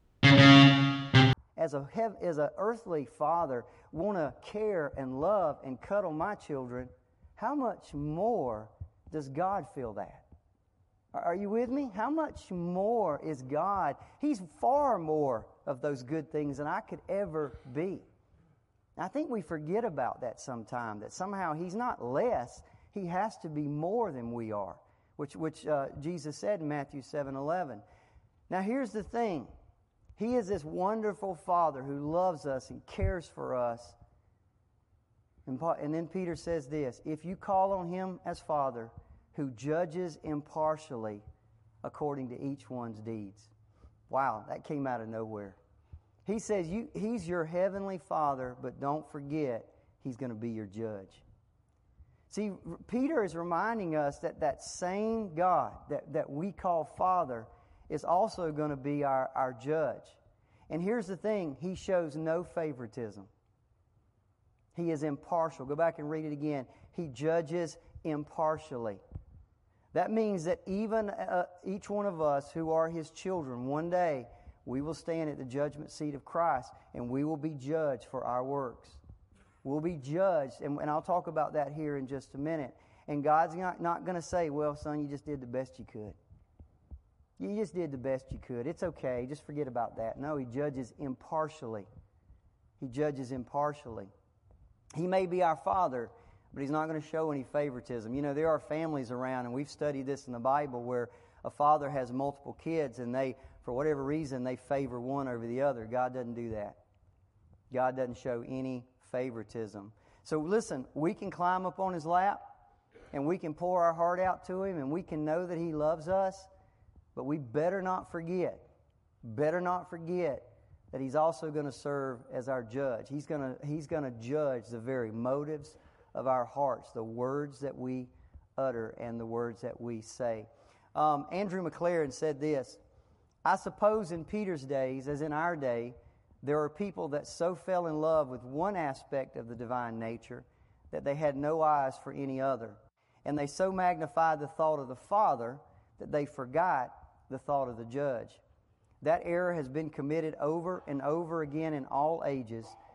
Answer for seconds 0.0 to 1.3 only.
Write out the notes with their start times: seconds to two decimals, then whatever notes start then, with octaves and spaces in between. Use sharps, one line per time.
0.24 C#3
0.39 C#3
1.14 C3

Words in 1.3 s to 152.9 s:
as a as an earthly father, want to care and love and cuddle my children, how much more does God feel that? Are you with me? How much more is God? He's far more of those good things than I could ever be. I think we forget about that sometime, that somehow He's not less, He has to be more than we are, which, which uh, Jesus said in Matthew 7 11. Now, here's the thing He is this wonderful Father who loves us and cares for us. And, and then Peter says this If you call on Him as Father, who judges impartially according to each one's deeds. Wow, that came out of nowhere. He says you, He's your heavenly Father, but don't forget, He's going to be your judge. See, Peter is reminding us that that same God that, that we call Father is also going to be our, our judge. And here's the thing He shows no favoritism. He is impartial. Go back and read it again. He judges impartially. That means that even uh, each one of us who are His children, one day we will stand at the judgment seat of Christ and we will be judged for our works. We'll be judged, and, and I'll talk about that here in just a minute. And God's not, not going to say, Well, son, you just did the best you could. You just did the best you could. It's okay. Just forget about that. No, He judges impartially. He judges impartially. He may be our Father, but He's not going to show any favoritism. You know, there are families around, and we've studied this in the Bible, where a father has multiple kids and they, for whatever reason, they favor one over the other. God doesn't do that. God doesn't show any favoritism. So listen, we can climb up on his lap and we can pour our heart out to him and we can know that he loves us, but we better not forget, better not forget that he's also going to serve as our judge. He's going to, he's going to judge the very motives of our hearts, the words that we utter and the words that we say. Um, Andrew McLaren said this I suppose in Peter's days, as in our day, there are people that so fell in love with one aspect of the divine nature that they had no eyes for any other. And they so magnified the thought of the Father that they forgot the thought of the judge. That error has been committed over and over again in all ages.